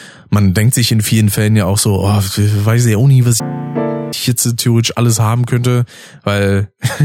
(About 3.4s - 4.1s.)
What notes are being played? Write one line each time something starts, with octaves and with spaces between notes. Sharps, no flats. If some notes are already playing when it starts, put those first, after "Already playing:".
Already playing: A#2 D3 F3 C4
A#3 E4 A4 D5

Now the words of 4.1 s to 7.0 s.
ich jetzt theoretisch alles haben könnte, weil